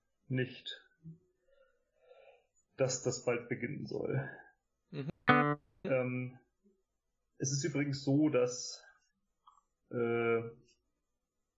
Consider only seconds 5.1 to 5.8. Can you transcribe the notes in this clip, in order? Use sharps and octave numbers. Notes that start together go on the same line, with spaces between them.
D3 B3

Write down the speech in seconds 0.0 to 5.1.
nicht dass das bald beginnen soll. Mhm.